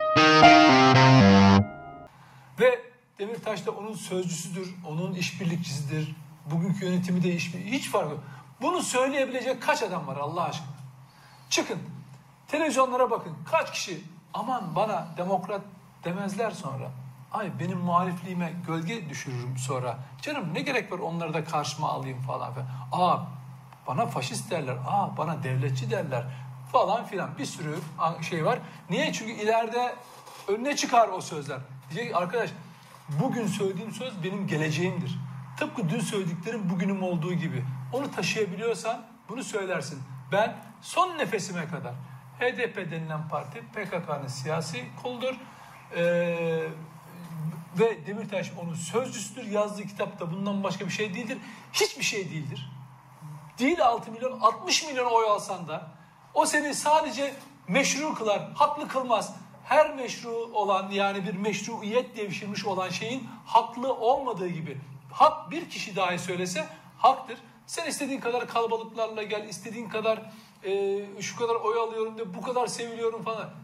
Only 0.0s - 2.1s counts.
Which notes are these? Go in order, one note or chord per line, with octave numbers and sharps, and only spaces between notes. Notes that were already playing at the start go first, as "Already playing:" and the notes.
Already playing: D#5
D#3
D#3 F5
C3
C3
G2